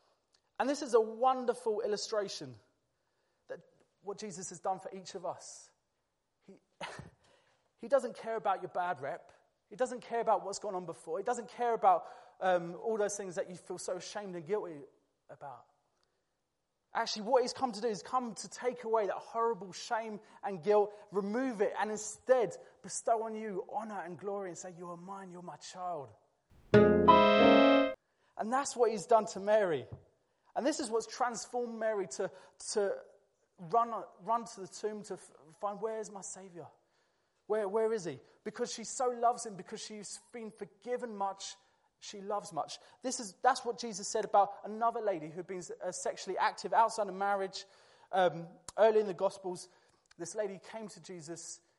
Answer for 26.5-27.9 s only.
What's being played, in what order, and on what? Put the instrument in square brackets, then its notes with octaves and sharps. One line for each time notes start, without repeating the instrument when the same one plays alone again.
[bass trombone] F2 [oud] G#3
[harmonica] C5 D#5 E5 [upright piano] B5
[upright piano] A#3 A#4 [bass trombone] C#4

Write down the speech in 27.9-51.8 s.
And that's what he's done to Mary. And this is what's transformed Mary to, to run, run to the tomb to find where is my Savior? Where, where is he? Because she so loves him, because she's been forgiven much, she loves much. This is, that's what Jesus said about another lady who'd been uh, sexually active outside of marriage. Um, early in the Gospels, this lady came to Jesus